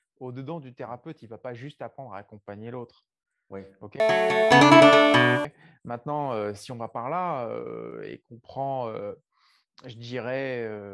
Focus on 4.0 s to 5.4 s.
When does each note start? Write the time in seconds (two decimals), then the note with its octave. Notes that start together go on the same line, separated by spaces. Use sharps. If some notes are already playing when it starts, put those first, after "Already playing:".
Already playing: A3
4.09 F#3
4.30 A3
4.50 C#3 B3
4.61 D4
4.71 A3 E4
4.82 D4
4.93 A3
5.14 B2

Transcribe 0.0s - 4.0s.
au-dedans du thérapeute. Il ne va pas juste apprendre à accompagner l'autre. Oui.